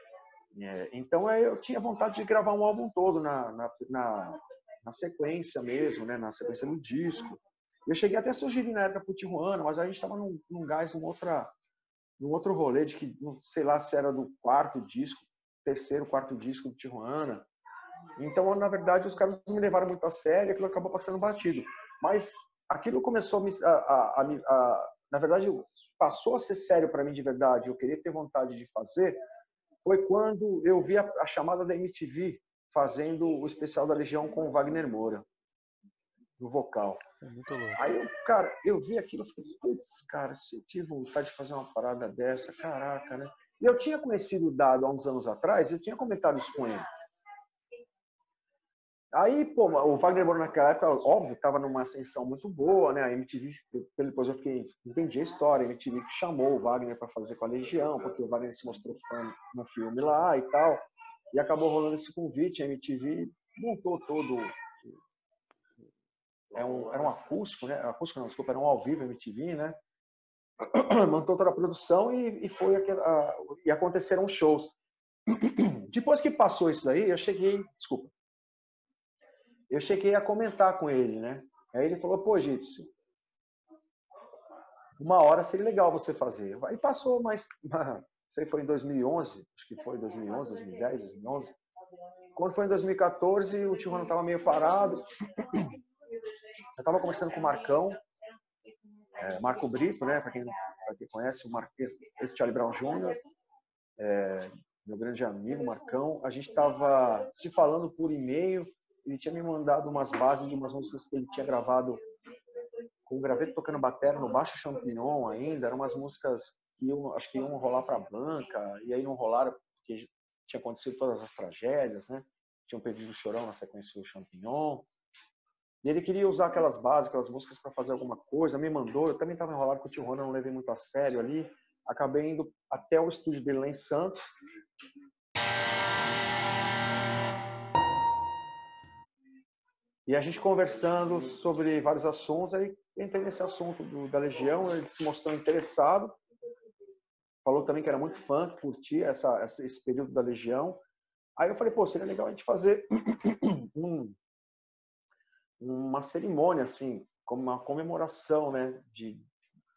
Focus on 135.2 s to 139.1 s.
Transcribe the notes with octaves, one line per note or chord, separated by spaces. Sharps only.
A#2 G3
A#5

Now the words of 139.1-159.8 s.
E a gente conversando sobre vários assuntos, aí entrei nesse assunto do, da Legião, ele se mostrou interessado, falou também que era muito fã, que curtia essa, esse período da Legião. Aí eu falei, pô, seria legal a gente fazer um, uma cerimônia, assim, como uma comemoração, né, de